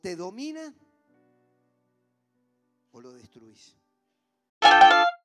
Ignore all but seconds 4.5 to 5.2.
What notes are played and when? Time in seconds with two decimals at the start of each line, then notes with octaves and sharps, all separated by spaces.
4.62 D4 F4 A4 G#5
4.71 G5
4.81 G5
4.91 F5